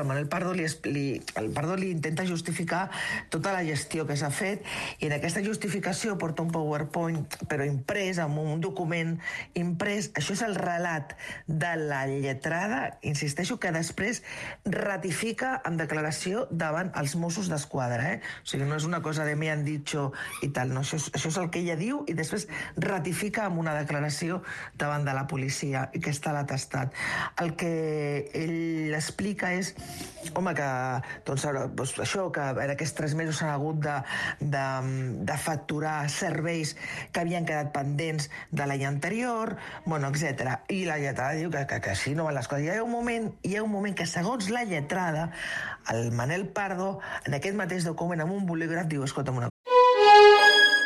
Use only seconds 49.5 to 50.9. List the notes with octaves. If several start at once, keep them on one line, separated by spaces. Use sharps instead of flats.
B4
G#4
G#6